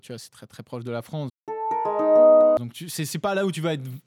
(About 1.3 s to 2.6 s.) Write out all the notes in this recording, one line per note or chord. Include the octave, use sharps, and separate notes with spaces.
A4
A#4
G#3
D#4
B3
F#5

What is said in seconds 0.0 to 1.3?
Tu vois, c'est très très proche de la France.